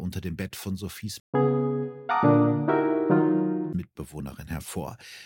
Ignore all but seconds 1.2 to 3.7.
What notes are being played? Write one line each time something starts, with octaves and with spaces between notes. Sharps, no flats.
C#3 B3 G#4
F5 F#5 A5 A#5 D6 D#6
A#2 D3 A#3 D4
D#4 E4 F#4 G4 A#4 E5
D#3 F#3 D#4 F4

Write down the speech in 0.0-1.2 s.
unter dem Bett von Sophies